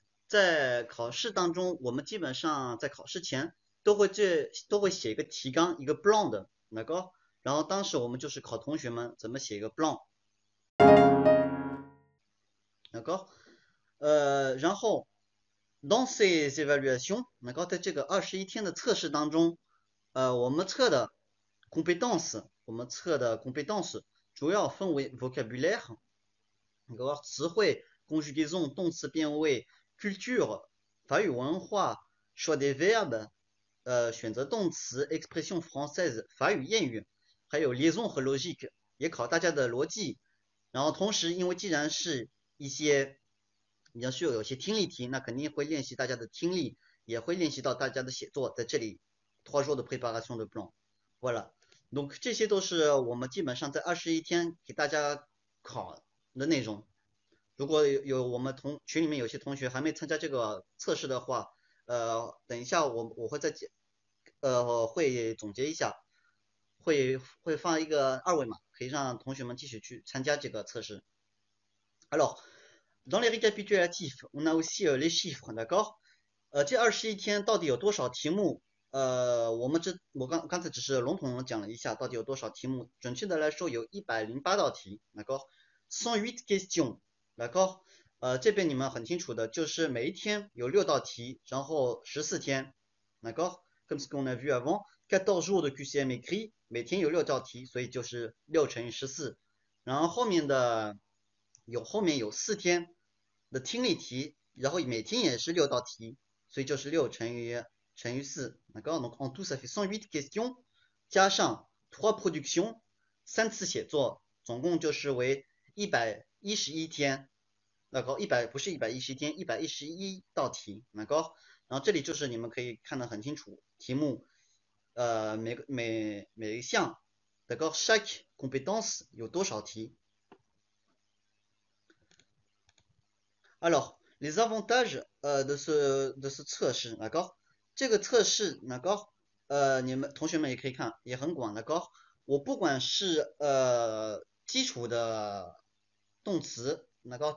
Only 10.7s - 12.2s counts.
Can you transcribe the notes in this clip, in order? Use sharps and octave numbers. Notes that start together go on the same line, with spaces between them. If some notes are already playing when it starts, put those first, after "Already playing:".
F2 C#3 G#3 F5
D#5
F5
D#5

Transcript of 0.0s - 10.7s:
在考试当中，我们基本上在考试前都会这都会写一个提纲，一个 plan 的那个。然后当时我们就是考同学们怎么写一个 plan，